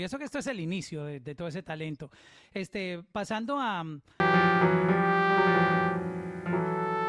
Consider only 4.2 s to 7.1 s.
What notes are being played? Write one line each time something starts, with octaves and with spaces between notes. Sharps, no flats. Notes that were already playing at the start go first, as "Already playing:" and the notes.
Already playing: E3 F#3 G4
F3
E3 F#3
F3 G3 G4
G3
F#3
F3
E3 F#3
F3
F3
E3 F#3 A4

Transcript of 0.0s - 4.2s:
Y eso que esto es el inicio de, de todo ese talento. Este, pasando a,